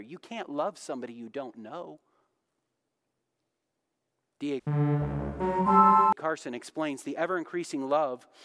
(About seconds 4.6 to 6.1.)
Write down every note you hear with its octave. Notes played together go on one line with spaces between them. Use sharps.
D3
C#2
F#3 A#5
G3 A5 C6 E6